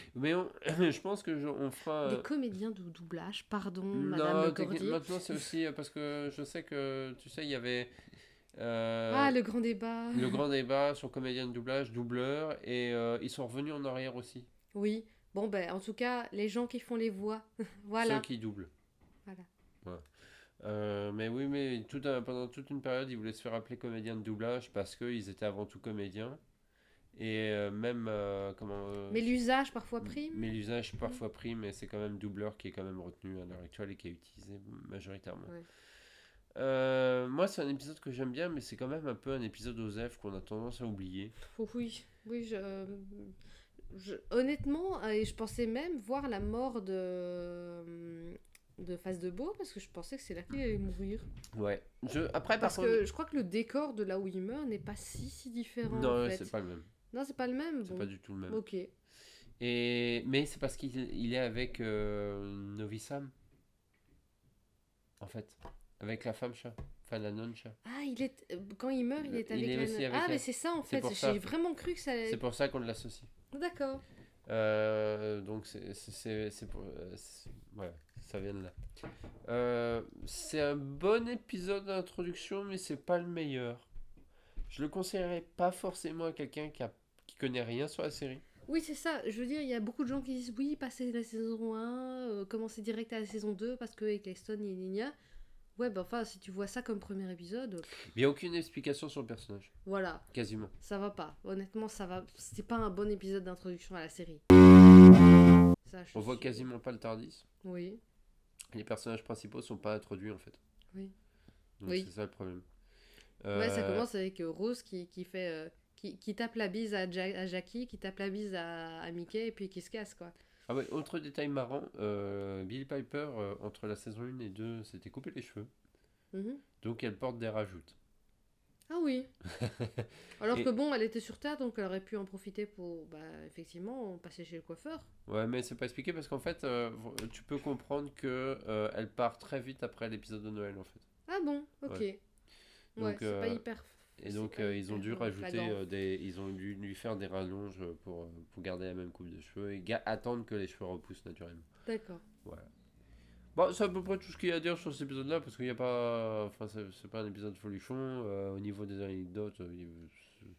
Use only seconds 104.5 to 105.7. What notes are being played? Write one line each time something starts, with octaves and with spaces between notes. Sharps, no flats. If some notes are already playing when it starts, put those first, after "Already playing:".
Already playing: F#2 F#3
F2 F3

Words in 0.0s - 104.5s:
Mais on- je pense que je- on fera... Des comédiens de doublage, pardon, non, Madame Cordier. maintenant c'est aussi euh, parce que je sais que, tu sais, il y avait euh, Ah, le grand débat. le grand débat sur comédien de doublage, doubleur, et euh, ils sont revenus en arrière aussi, Oui. Bon, ben, en tout cas, les gens qui font les voix. voilà. ceux qui doublent. Voilà. Ouais. Euh, mais oui, mais tout un- pendant toute une période, ils voulaient se faire appeler comédien de doublage parce qu'ils étaient avant tout comédiens. Et euh, même, euh, comment... Mais l'usage parfois prime. Mais l'usage parfois pris, mais c'est quand même doubleur qui est quand même retenu à l'heure actuelle et qui est utilisé majoritairement. Ouais. Moi, c'est un épisode que j'aime bien, mais c'est quand même un peu un épisode OSEF qu'on a tendance à oublier. Oh, oui, oui, je... je- Honnêtement, et je pensais même voir la mort de de Face de Beau parce que je pensais que c'est là qu'il allait mourir. Ouais. Je... Après, par Parce contre... que je crois que le décor de là où il meurt n'est pas si si différent Non, en fait. c'est pas le même. Non, c'est pas le même. C'est Bon. pas du tout le même. Ok. Et... Mais c'est parce qu'il il est avec euh, Novi-Sam. En fait. Avec la femme chat. Enfin, la non-chat. Ah, il est euh, quand il meurt, il est Il avec est la- Ah, mais c'est ça en fait. J'ai vraiment cru que ça. allait- C'est pour ça qu'on l'associe. D'accord. Euh, donc c'est pour euh, voilà ça vient de là Euh, c'est un bon épisode d'introduction mais c'est pas le meilleur je le conseillerais pas forcément à quelqu'un qui a qui connaît rien sur la série Oui, c'est ça. Je veux dire, il y a beaucoup de gens qui disent oui, passer la saison 1, euh, commencer direct à la saison 2 parce que Eccleston, gna gna gna. Ouais, bah enfin, si tu vois ça comme premier épisode, euh, il y a aucune explication sur le personnage voilà, quasiment ça va pas. Honnêtement, ça va. C'était pas un bon épisode d'introduction à la série.